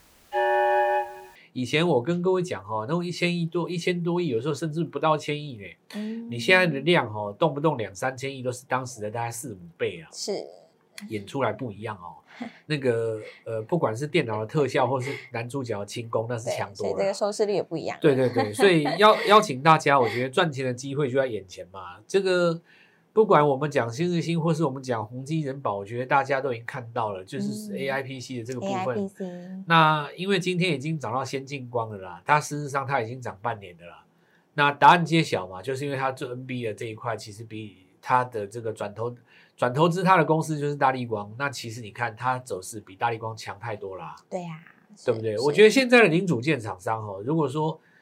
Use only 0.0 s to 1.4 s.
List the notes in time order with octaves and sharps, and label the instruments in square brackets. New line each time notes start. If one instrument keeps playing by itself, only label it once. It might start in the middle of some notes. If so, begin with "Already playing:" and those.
[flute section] F#4 G#5 A#5 [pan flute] D5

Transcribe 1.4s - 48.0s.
以前我跟各位讲哈，那种一千亿多、一千多亿，有时候甚至不到千亿呢。嗯，你现在的量哦，动不动两三千亿都是当时的大概四五倍啊，是演出来不一样哦。那个呃，不管是电脑的特效，或是男主角的轻功，那是强多了，这个收视率也不一样。对对对，所以邀 邀请大家，我觉得赚钱的机会就在眼前嘛，这个。不管我们讲新日新，或是我们讲宏基人保，我觉得大家都已经看到了，就是 AIPC 的这个部分。嗯、那因为今天已经涨到先进光了啦，它事实上它已经涨半年的啦。那答案揭晓嘛，就是因为它做 NB 的这一块，其实比它的这个转投 转投资它的公司就是大力光。那其实你看它走势比大力光强太多啦。对呀、啊，对不对？我觉得现在的零组件厂商哦，如果说。